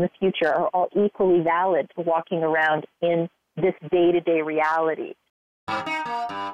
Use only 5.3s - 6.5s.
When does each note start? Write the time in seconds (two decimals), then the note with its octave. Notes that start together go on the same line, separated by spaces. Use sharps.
5.68 G2
5.86 D#4
6.05 A#3
6.29 G2